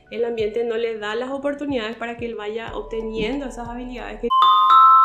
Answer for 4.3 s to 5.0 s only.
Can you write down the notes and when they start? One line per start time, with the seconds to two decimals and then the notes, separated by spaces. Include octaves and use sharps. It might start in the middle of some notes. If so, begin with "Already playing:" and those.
Already playing: C6
4.42 D#6
4.70 E6